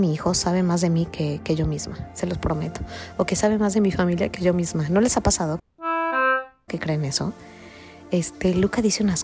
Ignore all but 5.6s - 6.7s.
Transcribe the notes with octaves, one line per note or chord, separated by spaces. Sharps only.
E4
C4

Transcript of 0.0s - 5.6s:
mi hijo sabe más de mí que, que yo misma, se los prometo. O que sabe más de mi familia que yo misma. ¿No les ha pasado